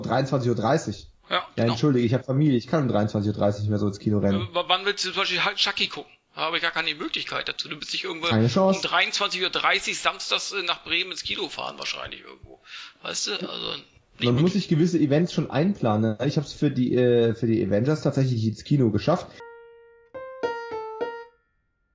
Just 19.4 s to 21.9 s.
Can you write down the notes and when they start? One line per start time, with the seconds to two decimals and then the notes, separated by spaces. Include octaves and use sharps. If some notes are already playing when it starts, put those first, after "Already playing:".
Already playing: A#4
20.14 C5
20.43 A#4
20.71 A4
21.01 A#4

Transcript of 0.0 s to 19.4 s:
um 23.30 Uhr. Ja, Ja, genau. entschuldige, ich habe Familie, ich kann um 23.30 Uhr nicht mehr so ins Kino rennen. W- Wann willst du zum Beispiel halt Chucky gucken? Da habe ich gar keine Möglichkeit dazu. Du bist nicht irgendwo um 23.30 Uhr samstags äh, nach Bremen ins Kino fahren wahrscheinlich irgendwo. Weißt du? Also Man muss sich gewisse Events schon einplanen. Ich habe es für die äh, für die Avengers tatsächlich ins Kino geschafft.